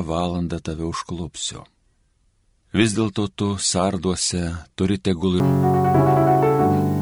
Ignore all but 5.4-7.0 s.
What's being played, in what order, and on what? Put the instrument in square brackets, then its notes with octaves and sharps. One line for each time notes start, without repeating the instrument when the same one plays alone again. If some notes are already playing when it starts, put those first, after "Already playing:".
Already playing: [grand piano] F#2 C#3 F#3 [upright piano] G4
[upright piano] F#4
F#4
F#4
[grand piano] C#3 G3 C#4 [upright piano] E4
[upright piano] F#4
E4
F#4
A4
[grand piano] G2 D3 A3 C#4 [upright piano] F#4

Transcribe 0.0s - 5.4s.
valandą tave užklupsiu. Vis dėlto tu sarduose turi tegul